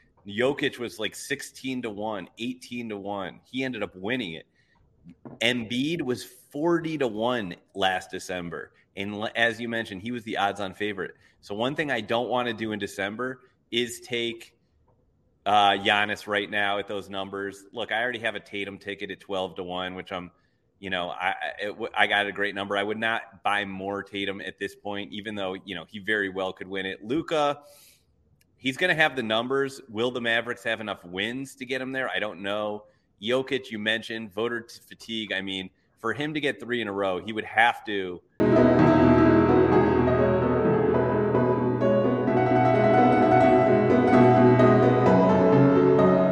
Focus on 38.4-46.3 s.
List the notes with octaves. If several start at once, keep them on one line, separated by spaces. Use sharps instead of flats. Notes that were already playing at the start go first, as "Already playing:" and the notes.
Already playing: E2 B2 G#3 D#4 E4
E4
B3 D#4
E2
E4
B2
E4
G#3
B3 F#4
E2 G#4
B2
D#5
G#3 C#5
B3 A4
E2 A4
G#4
B2
B4
A4
G#3
B2 B4
B2
G#3 C#5
B3
B2 E5
F#5
E5
B2 F#5
E5
G#3 F#5
E5
B3 F#5
E5
F#5
B2 E5
F#5
B2 E5
G#3
B3
F#5
B2 E5
B2
G#3 D#5
B3
F#2 B4
F#2 A4
C#3 A4
F#3 A4
F#2 D#5